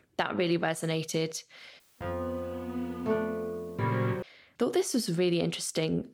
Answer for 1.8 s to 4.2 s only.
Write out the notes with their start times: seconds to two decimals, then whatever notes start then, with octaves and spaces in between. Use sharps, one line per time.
2.01 F2 F3 B3
3.06 A3 D4
3.79 A#2 C#3 F#3 G3 C5